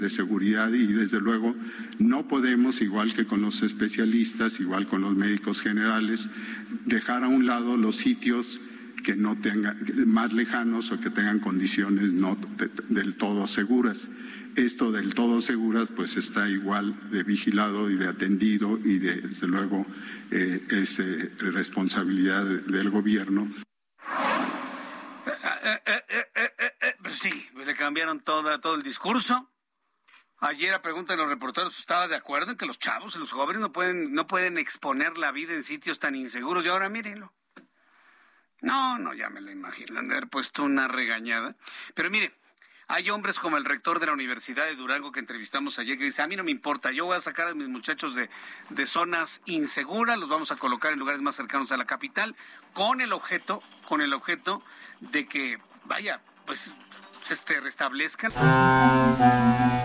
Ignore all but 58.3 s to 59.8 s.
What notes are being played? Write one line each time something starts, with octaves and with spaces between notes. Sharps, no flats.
B2
C3 D#3
F3
B3
A#3
B2 B3
A#3
B3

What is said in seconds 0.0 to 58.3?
de seguridad y desde luego no podemos, igual que con los especialistas, igual con los médicos generales, dejar a un lado los sitios que no tengan más lejanos o que tengan condiciones no del todo seguras. Esto del todo seguras pues está igual de vigilado y de atendido y de, desde luego eh, es eh, responsabilidad del gobierno. Pues sí, pues le cambiaron toda, todo el discurso. Ayer a pregunta de los reporteros estaba de acuerdo en que los chavos y los jóvenes no pueden, no pueden exponer la vida en sitios tan inseguros y ahora mírenlo. No, no, ya me lo imagino, han de haber puesto una regañada. Pero mire, hay hombres como el rector de la Universidad de Durango que entrevistamos ayer que dice, a mí no me importa, yo voy a sacar a mis muchachos de, de zonas inseguras, los vamos a colocar en lugares más cercanos a la capital, con el objeto, con el objeto de que, vaya, pues se este, restablezcan